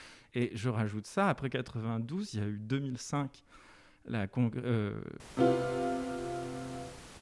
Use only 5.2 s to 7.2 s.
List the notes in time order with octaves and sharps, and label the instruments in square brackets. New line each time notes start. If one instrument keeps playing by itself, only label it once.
[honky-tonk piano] C3 B3 F4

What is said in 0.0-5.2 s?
Et je rajoute ça, après 92, il y a eu 2005, la, euh,